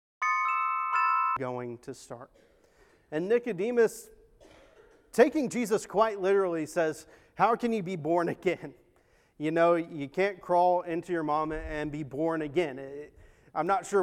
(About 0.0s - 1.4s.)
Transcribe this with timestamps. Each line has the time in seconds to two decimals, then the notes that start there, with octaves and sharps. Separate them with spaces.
0.22 C6 D#6 A6 C#7
0.45 E6 E7
0.92 B5 C6 E6 F6 A6 E7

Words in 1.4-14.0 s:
going to start. And Nicodemus, taking Jesus quite literally, says, How can you be born again? You know, you can't crawl into your mom and be born again. I'm not sure